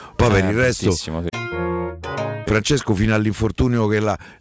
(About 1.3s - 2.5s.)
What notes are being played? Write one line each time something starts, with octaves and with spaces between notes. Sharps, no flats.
A#2 F4 F5
E2 F3 A#4 C#5
F#2 A#2 C#3 G#3 B4
A2 D#4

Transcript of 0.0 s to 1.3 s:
poi per Eh, il resto, tantissimo, sì.